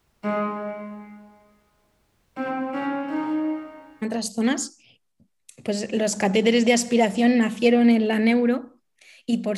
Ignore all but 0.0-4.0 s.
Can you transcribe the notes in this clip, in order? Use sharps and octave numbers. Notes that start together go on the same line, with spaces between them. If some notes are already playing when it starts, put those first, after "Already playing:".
G#3
C4
C#4
D#4